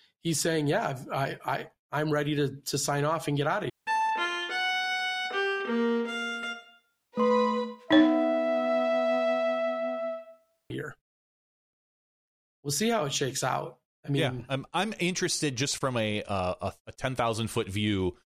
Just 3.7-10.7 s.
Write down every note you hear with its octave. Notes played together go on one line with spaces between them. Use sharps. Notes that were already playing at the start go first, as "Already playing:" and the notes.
A5
F4
F#5
G4
A#3
F5
A3 B4 B5 C6
B3 D#4 C#5 E5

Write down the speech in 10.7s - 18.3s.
here. We'll see how it shakes out. I mean, yeah, I'm, I'm interested just from a, uh, a 10,000 foot view